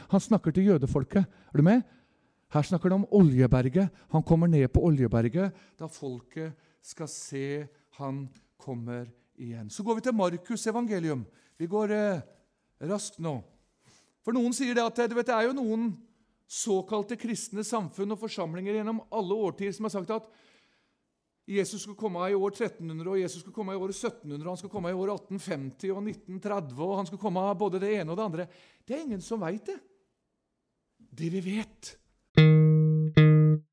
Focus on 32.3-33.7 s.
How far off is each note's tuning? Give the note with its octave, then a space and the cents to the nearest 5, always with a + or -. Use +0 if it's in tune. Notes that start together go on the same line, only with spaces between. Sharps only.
D#3 +5
D#3 -15